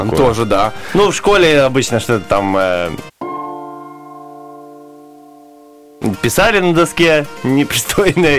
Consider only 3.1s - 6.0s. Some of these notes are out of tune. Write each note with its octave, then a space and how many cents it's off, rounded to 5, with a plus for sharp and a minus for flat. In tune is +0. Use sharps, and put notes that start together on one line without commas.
D3 +0 F4 +0 C6 +35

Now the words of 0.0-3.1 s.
ну, такое. тоже, да. Ну, в школе обычно что-то там э,